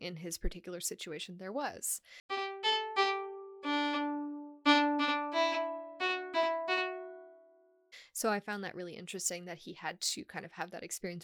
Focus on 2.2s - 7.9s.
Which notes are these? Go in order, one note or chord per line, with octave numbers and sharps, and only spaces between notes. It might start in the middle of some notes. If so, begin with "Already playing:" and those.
G4
A4
G4
D4
D4
D4
E4
F#4
E4
F#4